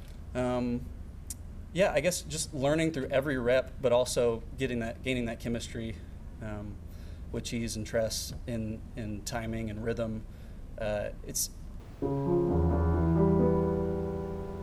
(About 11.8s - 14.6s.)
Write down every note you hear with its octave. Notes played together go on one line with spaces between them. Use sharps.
C#3
F3
E2
E2
E3
G3
B3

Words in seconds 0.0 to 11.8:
um, yeah, I guess just learning through every rep, but also getting that, gaining that chemistry um, with Cheese and Tress in in timing and rhythm. Uh, it's